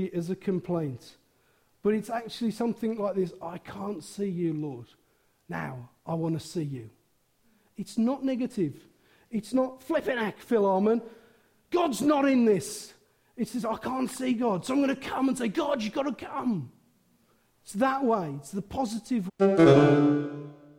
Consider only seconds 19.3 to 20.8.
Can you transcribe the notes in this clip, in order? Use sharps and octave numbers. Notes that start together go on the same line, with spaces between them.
G3
E3
C#3
D3